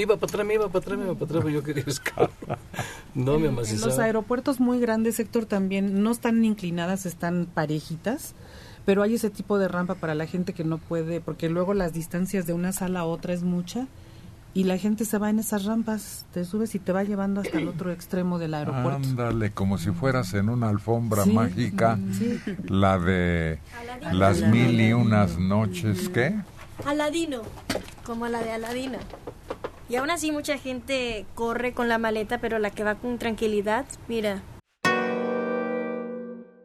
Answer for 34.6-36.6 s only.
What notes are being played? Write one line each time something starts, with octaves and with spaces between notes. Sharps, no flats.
D#2 D#3 F#3 A#3 F#4 G4 B4 D5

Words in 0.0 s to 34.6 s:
iba para atrás, me iba para atrás, me iba para atrás, pero yo quería escapar. No me En los amacizaba. aeropuertos muy grandes, Héctor, también no están inclinadas, están parejitas, pero hay ese tipo de rampa para la gente que no puede, porque luego las distancias de una sala a otra es mucha y la gente se va en esas rampas, te subes y te va llevando hasta el otro extremo del aeropuerto. Ándale, como si fueras en una alfombra Sí, mágica, sí. la de Aladino. las mil y unas noches, ¿qué? Aladino, como la de Aladino. Y aún así mucha gente corre con la maleta, pero la que va con tranquilidad, mira,